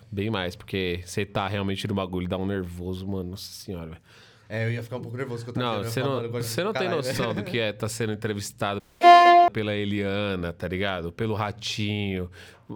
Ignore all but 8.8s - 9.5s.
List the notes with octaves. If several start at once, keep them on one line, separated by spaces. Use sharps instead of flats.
F4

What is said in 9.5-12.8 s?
pela Eliana, tá ligado? Pelo Ratinho.